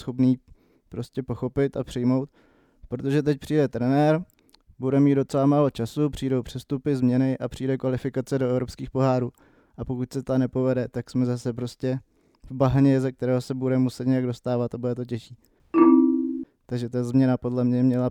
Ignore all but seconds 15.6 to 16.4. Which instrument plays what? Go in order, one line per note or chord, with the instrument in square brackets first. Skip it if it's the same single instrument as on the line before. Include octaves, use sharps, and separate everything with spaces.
[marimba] C4 D#4 E4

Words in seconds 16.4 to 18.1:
Takže ta změna podle mě měla